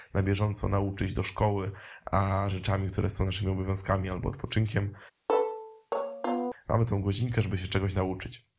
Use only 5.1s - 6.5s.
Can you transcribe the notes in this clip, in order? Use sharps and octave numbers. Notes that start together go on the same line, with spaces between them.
A4 B4
A#3 C#5
B3 F4